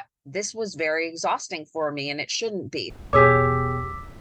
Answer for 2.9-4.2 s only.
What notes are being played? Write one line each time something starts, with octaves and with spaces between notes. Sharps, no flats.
E1 B2 G4 G#4 C#5 D6 E6 B6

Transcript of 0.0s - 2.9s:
this was very exhausting for me and it shouldn't be.